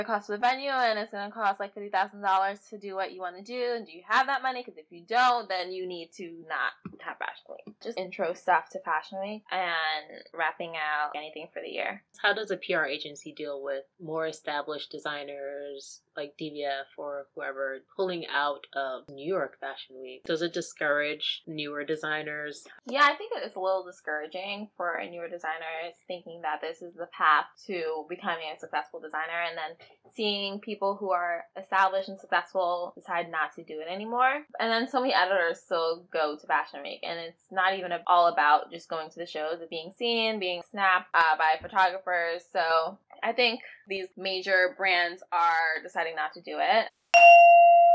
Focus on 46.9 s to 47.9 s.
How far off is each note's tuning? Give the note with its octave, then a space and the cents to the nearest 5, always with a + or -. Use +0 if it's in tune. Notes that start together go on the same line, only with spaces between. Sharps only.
F5 -25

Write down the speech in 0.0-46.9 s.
the costs of the venue and it's going to cost like fifty thousand dollars to do what you want to do. And do you have that money? Because if you don't, then you need to not have fashion week. Just intro stuff to fashion week and wrapping out anything for the year. How does a PR agency deal with more established designers like DVF or whoever pulling out of New York Fashion Week? Does it discourage newer designers? Yeah, I think it's a little discouraging for newer designers thinking that this is the path to becoming a successful designer and then seeing people who are established and successful decide not to do it anymore. And then so many editors still go to Fashion Week and it's not even all about just going to the shows, it's being seen, being snapped uh, by photographers. So I think these major brands are deciding not to do it.